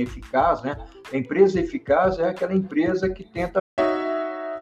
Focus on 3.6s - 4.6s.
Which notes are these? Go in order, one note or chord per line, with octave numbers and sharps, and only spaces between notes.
D#4 F#4 C#5 E5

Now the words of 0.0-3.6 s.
eficaz, né? A empresa eficaz é aquela empresa que tenta